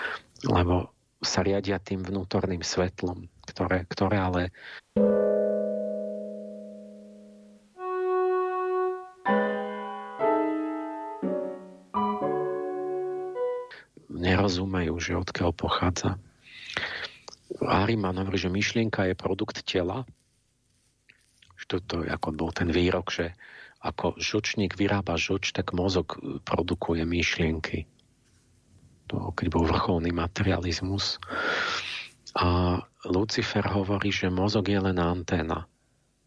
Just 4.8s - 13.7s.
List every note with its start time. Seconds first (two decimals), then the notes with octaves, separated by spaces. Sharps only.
4.96 G#3 B4 C5 D5
7.77 F#4
9.25 G#3 B4 C#5 G5 B5 A6
10.19 D#4 G#4 A4 E5
11.22 F#3 C#4 D5
11.94 G#3 F#5 B5 D6
12.21 D3 F#4 C#5 C6
13.35 B4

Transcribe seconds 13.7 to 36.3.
nerozumejú, že odkiaľ pochádza. Ariman hovorí, že myšlienka je produkt tela. Že to ako bol ten výrok, že ako žočník vyrába žoč, tak mozog produkuje myšlienky. To, keď bol vrcholný materializmus. A Lucifer hovorí, že mozog je len anténa